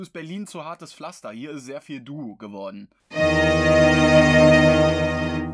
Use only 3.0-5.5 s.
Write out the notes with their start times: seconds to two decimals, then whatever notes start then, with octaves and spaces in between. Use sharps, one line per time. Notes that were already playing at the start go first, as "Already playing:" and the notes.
3.15 E2 D#3 D#5